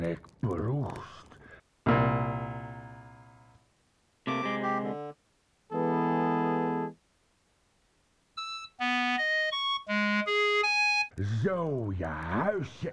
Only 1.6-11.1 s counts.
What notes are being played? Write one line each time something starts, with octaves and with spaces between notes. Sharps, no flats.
C2 A#2
C3 A3 A#3 D6
C3 G#3
G4
D3
E3 G#3 B3 G#4 A4
E6
B3
D#5
C#6
G#3
G#4
G#5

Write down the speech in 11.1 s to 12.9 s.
zo je huisje